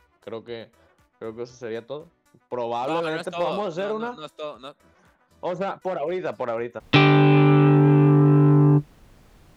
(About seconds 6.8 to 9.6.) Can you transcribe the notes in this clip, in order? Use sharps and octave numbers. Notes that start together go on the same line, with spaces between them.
D3 G4